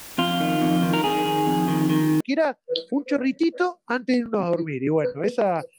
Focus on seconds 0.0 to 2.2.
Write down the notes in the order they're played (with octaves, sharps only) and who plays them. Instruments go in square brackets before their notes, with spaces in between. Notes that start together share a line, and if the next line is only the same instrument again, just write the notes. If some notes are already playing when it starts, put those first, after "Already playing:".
[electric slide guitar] F2 F4
D#3
F2
D#3
A#4
D#3 G#4
D#3
F2
D#3
D#3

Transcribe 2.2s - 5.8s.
que era un chorritito antes de irnos a dormir, y bueno, esa